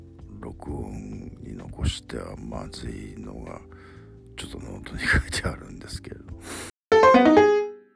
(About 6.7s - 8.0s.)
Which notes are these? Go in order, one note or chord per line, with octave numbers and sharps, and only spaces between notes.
A4
C5
B3
D#4
G#4